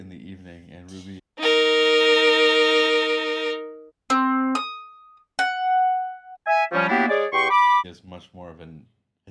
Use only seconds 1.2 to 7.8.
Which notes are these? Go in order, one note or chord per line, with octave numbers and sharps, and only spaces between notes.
D#4 A#4
C4
D#6
F#5
E5 G#5
F3 G3 C#4
F#3 A#3 B3 D4 E4 G4
G#3 G#4 C#5 D5
E2 G4 G5 C6 C#6
B5 D6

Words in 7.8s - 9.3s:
is much more of an, I